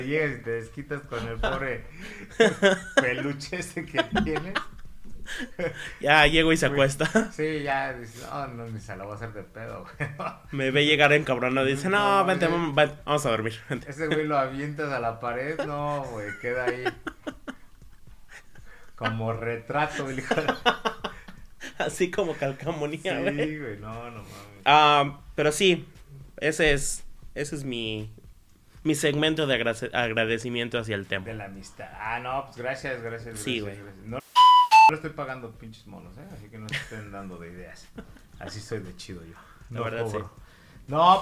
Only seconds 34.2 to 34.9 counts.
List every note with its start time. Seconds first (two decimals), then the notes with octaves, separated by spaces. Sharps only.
34.36 B5
34.72 A5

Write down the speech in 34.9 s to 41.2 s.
le estoy pagando pinches monos, ¿eh? Así que no se estén dando de ideas. Así soy de chido yo. La verdad, sí. No,